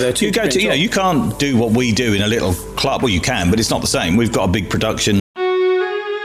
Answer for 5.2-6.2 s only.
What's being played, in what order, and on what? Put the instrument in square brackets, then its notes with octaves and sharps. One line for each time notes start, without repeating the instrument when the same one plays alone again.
[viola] F#4
G#4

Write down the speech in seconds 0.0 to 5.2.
They're two you go to different you know you can't do what we do in a little club. Well, you can, but it's not the same. We've got a big production.